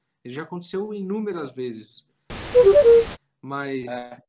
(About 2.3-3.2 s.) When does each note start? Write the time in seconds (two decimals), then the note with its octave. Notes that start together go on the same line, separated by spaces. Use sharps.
2.54 B4
2.64 G4
2.73 D5
2.83 A#4